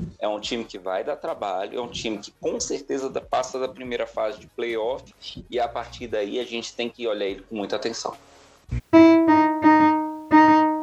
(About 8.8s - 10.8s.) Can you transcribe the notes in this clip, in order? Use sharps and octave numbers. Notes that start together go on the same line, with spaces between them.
E4
D#4
D#4
D#4